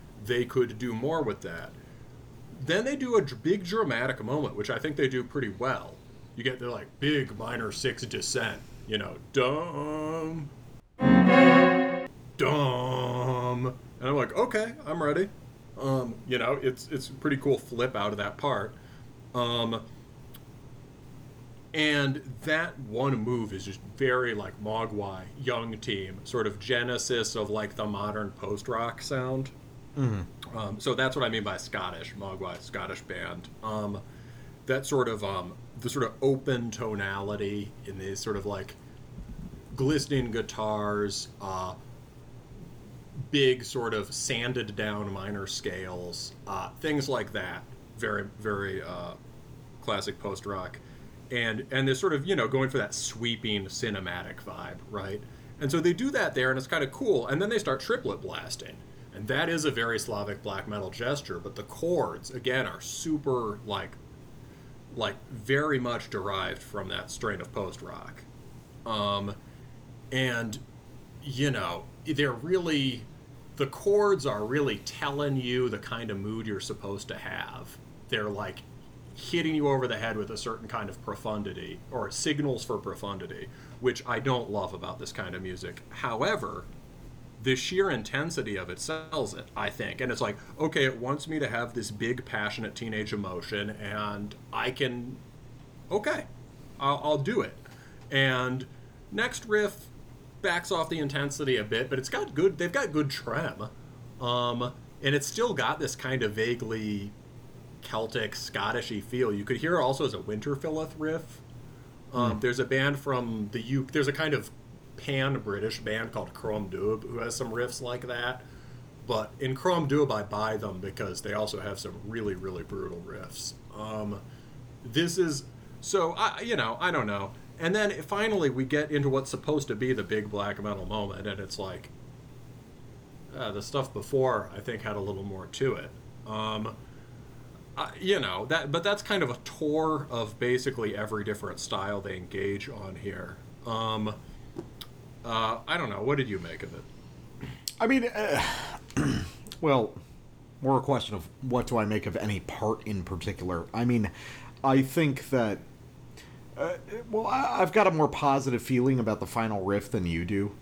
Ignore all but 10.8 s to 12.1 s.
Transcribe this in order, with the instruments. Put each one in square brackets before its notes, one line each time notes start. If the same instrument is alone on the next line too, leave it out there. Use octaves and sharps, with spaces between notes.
[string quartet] D#2 C#3 F#3 C4
F3 C4 F#4 C#5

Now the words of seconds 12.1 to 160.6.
dum, and I'm like, okay, I'm ready. Um, you know, it's it's a pretty cool flip out of that part. Um, and that one move is just very like Mogwai, young team, sort of genesis of like the modern post rock sound. Um, so that's what I mean by Scottish Mogwai, Scottish band. Um, that sort of um, the sort of open tonality in these sort of like glistening guitars, uh, big sort of sanded down minor scales, uh, things like that. Very very uh, classic post rock, and and they're sort of you know going for that sweeping cinematic vibe, right? And so they do that there, and it's kind of cool. And then they start triplet blasting, and that is a very Slavic black metal gesture. But the chords again are super like like very much derived from that strain of post rock, um, and you know they're really the chords are really telling you the kind of mood you're supposed to have. They're like hitting you over the head with a certain kind of profundity or signals for profundity, which I don't love about this kind of music. However, the sheer intensity of it sells it, I think. And it's like, okay, it wants me to have this big, passionate teenage emotion, and I can, okay, I'll, I'll do it. And next riff backs off the intensity a bit, but it's got good, they've got good trem. Um, and it's still got this kind of vaguely Celtic, Scottishy feel. You could hear also as a Winterfylleth riff. Um, There's a band from the U. There's a kind of pan British band called Crom Dubh who has some riffs like that. But in Crom Dubh, I buy them because they also have some really, really brutal riffs. Um, this is so I, you know, I don't know. And then finally, we get into what's supposed to be the big black metal moment, and it's like uh, the stuff before. I think had a little more to it. Um, uh, you know that but that's kind of a tour of basically every different style they engage on here um uh i don't know what did you make of it I mean, uh, well, more a question of what do I make of any part in particular. I mean, I think that. Uh, well, I, I've got a more positive feeling about the final riff than you do,